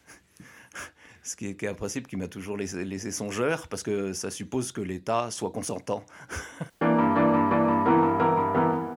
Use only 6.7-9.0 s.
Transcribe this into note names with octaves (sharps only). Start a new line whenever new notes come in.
E3 A#3 D4
G2
E3 A#3 D4
G2
E3 A#3 D4
G2
E3 B3 E4 A#4
G2
E3 B3 E4 A#4
G2
E3 B3 E4 A#4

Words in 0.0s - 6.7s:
ce qui est, un principe qui m'a toujours laissé, songeur, parce que ça suppose que l'État soit consentant